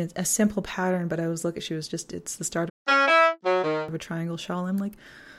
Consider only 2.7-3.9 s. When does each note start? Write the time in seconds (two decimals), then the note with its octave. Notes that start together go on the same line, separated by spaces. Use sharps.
2.88 C#4
3.08 E4
3.45 F#3
3.64 D#3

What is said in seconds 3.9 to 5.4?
of a triangle shawl. I'm like,